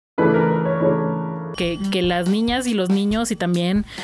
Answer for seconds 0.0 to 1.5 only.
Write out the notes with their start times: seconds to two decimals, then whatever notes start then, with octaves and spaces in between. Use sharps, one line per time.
0.18 C#3 E3 A3 D4 B4
0.34 A#4
0.50 B4
0.65 C#5
0.80 C#3 E3 A3 D4 C#5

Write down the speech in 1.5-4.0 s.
Que, que, las niñas y los niños y también